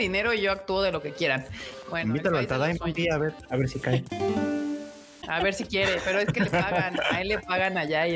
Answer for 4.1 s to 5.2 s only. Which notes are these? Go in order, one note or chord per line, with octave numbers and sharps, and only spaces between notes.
F4
G4
A3
D4